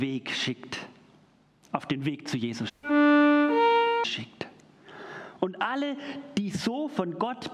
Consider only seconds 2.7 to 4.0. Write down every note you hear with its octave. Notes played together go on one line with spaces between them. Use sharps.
D4
A#4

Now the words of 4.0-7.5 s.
schickt. Und alle, die so von Gott